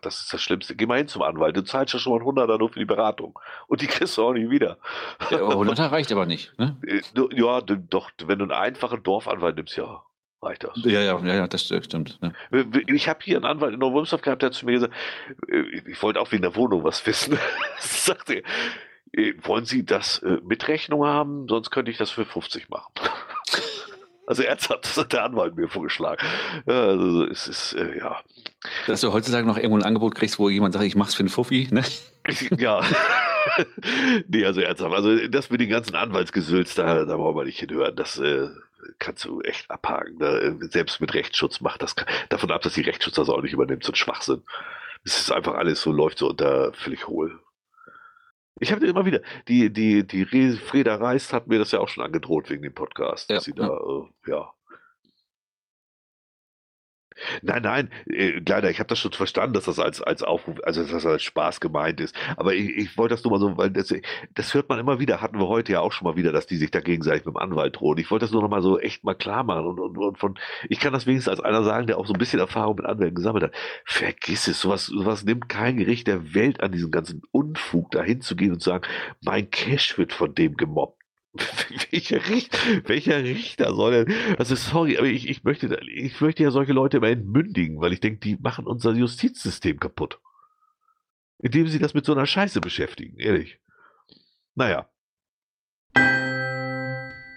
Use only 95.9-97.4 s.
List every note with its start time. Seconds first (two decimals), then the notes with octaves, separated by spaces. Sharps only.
95.96 C3 C4 G6 B6